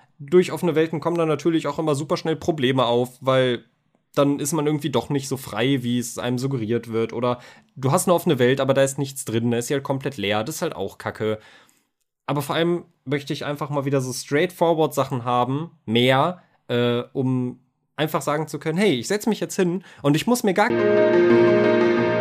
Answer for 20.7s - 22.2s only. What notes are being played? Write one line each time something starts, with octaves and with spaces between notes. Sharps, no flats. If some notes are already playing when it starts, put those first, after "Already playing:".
Already playing: A#2 F3 D#4
G#3
D#4
F3
A#2
G#3
D#4
F3
A#2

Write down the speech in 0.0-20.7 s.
durch offene Welten kommen dann natürlich auch immer super schnell Probleme auf, weil dann ist man irgendwie doch nicht so frei, wie es einem suggeriert wird. Oder du hast eine offene Welt, aber da ist nichts drin, da ist sie halt komplett leer. Das ist halt auch kacke. Aber vor allem möchte ich einfach mal wieder so straightforward Sachen haben, mehr, äh, um einfach sagen zu können, hey, ich setze mich jetzt hin und ich muss mir gar